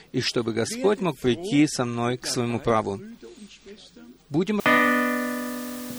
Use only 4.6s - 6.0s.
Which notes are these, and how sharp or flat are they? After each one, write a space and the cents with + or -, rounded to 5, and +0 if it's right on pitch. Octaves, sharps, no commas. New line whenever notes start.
B3 +0 D4 +0 D#5 +0